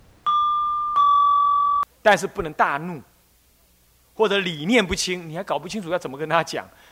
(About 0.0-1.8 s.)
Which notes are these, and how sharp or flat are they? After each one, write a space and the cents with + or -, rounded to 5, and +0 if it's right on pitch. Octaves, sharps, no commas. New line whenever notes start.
D6 +30
D6 -35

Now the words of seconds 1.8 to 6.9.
但是不能大怒，或者理念不清，你还搞不清楚要怎么跟他讲